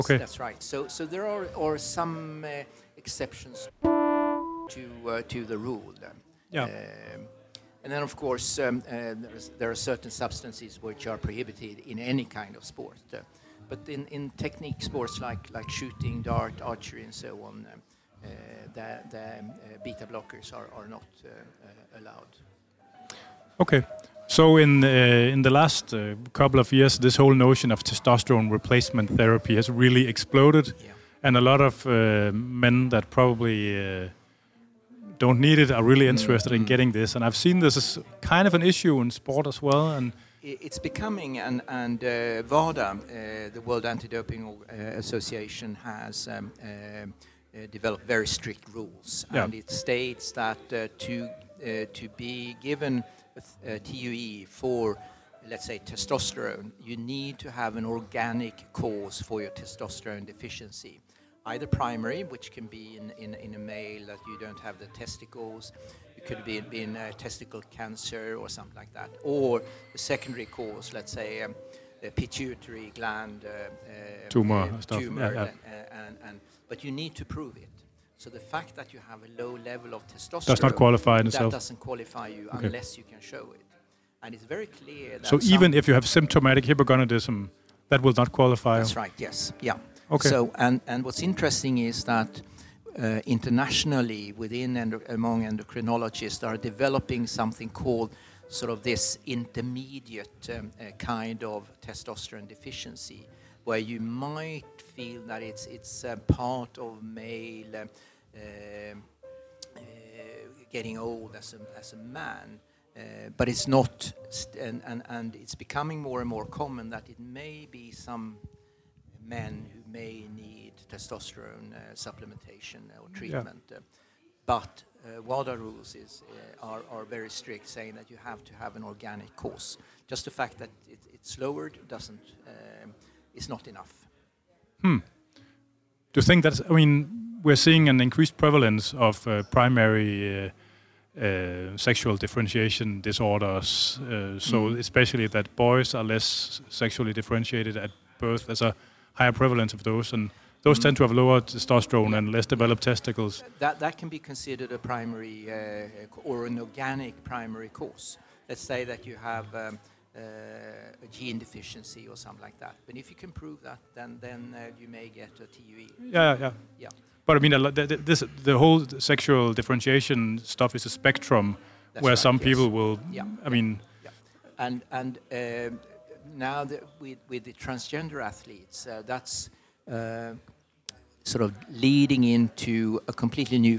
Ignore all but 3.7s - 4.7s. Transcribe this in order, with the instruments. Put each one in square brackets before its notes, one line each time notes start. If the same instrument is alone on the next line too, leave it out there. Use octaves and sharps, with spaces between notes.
[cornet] D4 [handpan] E4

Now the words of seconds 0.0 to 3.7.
Okay. That's right. So, so there are, some uh, exceptions